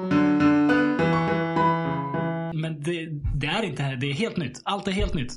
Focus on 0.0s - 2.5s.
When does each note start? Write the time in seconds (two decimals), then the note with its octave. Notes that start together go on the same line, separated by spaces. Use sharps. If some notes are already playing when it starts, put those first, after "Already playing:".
Already playing: F#3
0.11 D3
0.40 D3
0.69 B3 F#6
0.99 E3
1.13 C#6
1.28 E3
1.56 E3 B5
1.85 C#3
2.14 E3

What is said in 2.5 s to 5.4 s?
Men det, det är inte här. Det är helt nytt. Allt är helt nytt.